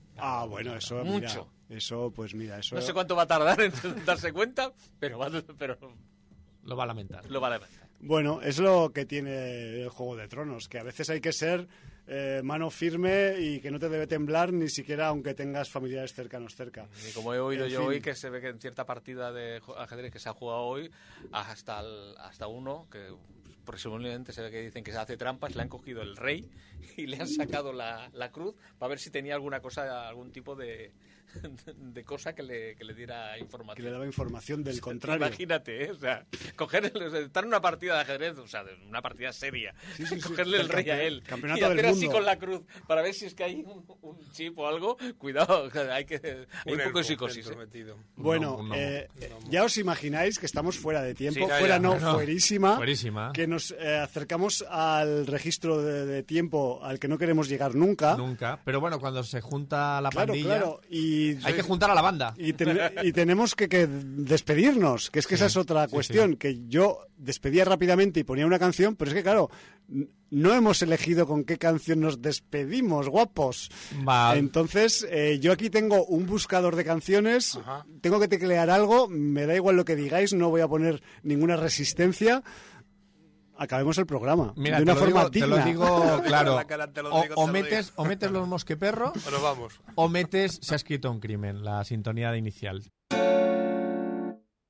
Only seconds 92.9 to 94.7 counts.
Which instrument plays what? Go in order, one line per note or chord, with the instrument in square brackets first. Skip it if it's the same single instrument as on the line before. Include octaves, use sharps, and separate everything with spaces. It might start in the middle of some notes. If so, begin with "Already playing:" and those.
[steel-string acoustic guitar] F#3 A3 C#4 D4 F4 C#5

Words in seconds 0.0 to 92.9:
Ah, bueno, eso Mucho. mira, eso, pues mira, eso. No sé cuánto va a tardar en darse cuenta, pero, va, pero Lo va a lamentar. lo va a lamentar. Bueno, es lo que tiene el Juego de Tronos, que a veces hay que ser eh, mano firme y que no te debe temblar ni siquiera aunque tengas familiares cercanos cerca. Y como he oído En yo fin. hoy, que se ve que en cierta partida de ajedrez que se ha jugado hoy, hasta, el- hasta uno, que presumiblemente se ve que dicen que se hace trampas, le han cogido el rey y le han sacado la, la cruz para ver si tenía alguna cosa, algún tipo de, de cosa que le, que le diera Que información. le daba información del contrario. Imagínate, ¿eh? o sea, coger el- o sea, estar en una partida de ajedrez, o sea, una partida seria, Sí, sí, sí, cogerle el rey a él campeonato y hacer del así mundo. con la cruz para ver si es que hay un, un chip o algo. Cuidado, hay que hay un, poco de psicosis. ¿eh? Bueno, No, no. eh, ya os imagináis que estamos fuera de tiempo, fuera ya. no, No, fuerísima, fuerísima. que nos eh, acercamos al registro de, de tiempo al que no queremos llegar nunca. Nunca. Pero bueno, cuando se junta la Claro, pandilla, claro, y, hay que juntar a la banda. y, ten- y tenemos que, que despedirnos, que es que esa es otra sí, cuestión, sí. que yo despedía rápidamente y ponía una canción, pero es que claro, no hemos elegido con qué canción nos despedimos, guapos. Va. Entonces, eh, yo aquí tengo un buscador de canciones, Ajá. tengo que teclear algo, me da igual lo que digáis, no voy a poner ninguna resistencia. Acabemos el programa Mira, de te, una lo forma digo, te digna. lo digo claro. Te lo O, digo, o te lo metes, o metes los mosqueperros Bueno, vamos. o metes Se ha escrito un crimen, la sintonía de inicial.